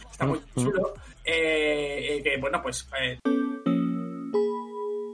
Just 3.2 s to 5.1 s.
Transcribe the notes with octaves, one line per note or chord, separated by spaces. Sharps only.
B3 C#4 A4 D6 G6
F3 A#3 C#4 D#6 E6
A#3 G#4 B5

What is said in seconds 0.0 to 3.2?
Está muy Mm, chulo. Eh, eh, que bueno, pues